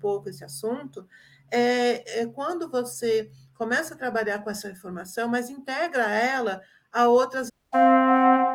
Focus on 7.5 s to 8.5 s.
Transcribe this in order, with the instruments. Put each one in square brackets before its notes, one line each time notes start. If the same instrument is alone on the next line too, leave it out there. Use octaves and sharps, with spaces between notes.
[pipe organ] C4 [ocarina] F5
[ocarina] F#5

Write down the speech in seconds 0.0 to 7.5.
pouco esse assunto, é, é quando você começa a trabalhar com essa informação, mas integra ela a outras